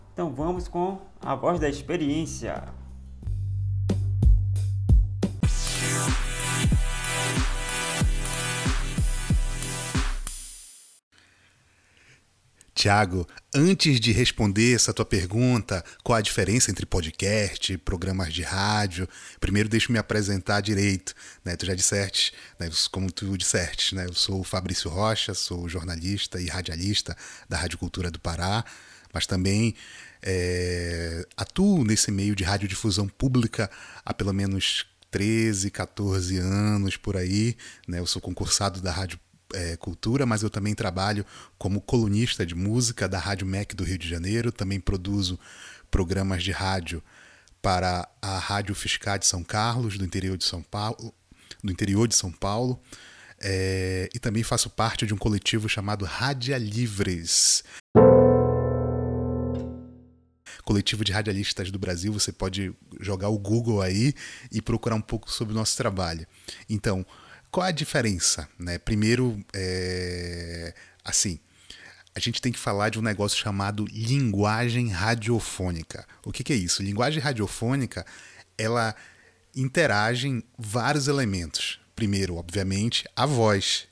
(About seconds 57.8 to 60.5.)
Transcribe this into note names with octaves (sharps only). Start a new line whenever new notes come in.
E1 B1 B3 A4 C5